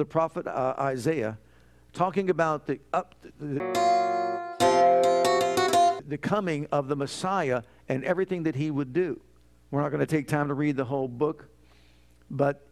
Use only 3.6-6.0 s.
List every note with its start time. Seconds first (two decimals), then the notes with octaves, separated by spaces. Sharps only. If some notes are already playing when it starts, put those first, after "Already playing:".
Already playing: A#2 F#3
3.75 F4
4.60 C3 F3 F4
5.03 F4
5.25 F#4
5.41 F4
5.57 F#4
5.68 E4
5.73 F4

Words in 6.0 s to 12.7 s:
the coming of the Messiah and everything that he would do. We're not going to take time to read the whole book, but